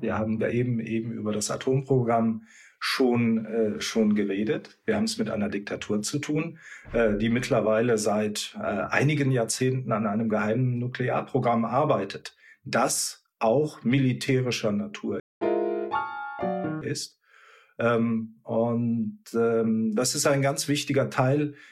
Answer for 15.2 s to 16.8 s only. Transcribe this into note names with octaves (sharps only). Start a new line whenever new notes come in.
G#3 E4 F4 A#4 D#5
G#5 A5 C#6 D#6 F6
F#3 D5 F5
D#3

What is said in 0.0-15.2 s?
Wir haben da eben eben über das Atomprogramm schon äh, schon geredet. Wir haben es mit einer Diktatur zu tun, äh, die mittlerweile seit einigen Jahrzehnten an einem geheimen Nuklearprogramm arbeitet, das auch militärischer Natur